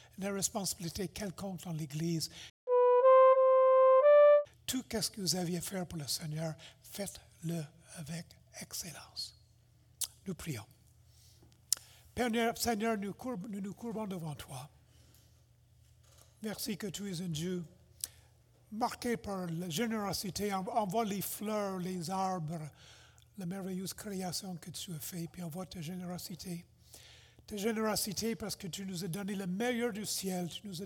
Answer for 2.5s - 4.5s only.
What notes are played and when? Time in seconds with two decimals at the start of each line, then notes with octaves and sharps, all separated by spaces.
2.68 B4
3.02 C5
3.35 C5
4.02 D5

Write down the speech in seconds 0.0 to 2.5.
une responsabilité quelconque dans l'Église.